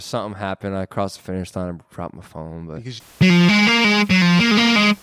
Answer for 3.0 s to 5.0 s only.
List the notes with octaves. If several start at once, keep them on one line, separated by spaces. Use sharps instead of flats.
F#3
F3
G#3
A#3
G#3
F#3
F3
A#3
G#3
A#3
G#3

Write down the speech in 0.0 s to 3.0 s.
something happened. I crossed the finish line and dropped my phone, but because